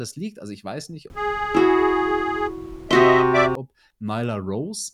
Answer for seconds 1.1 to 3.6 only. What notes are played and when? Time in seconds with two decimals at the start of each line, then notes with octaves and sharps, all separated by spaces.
1.16 G#4
1.54 E4 F#4
2.91 C3 F#4 D#5 E5 C6
3.34 D5 E5 D6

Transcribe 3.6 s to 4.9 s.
ob Nyla Rose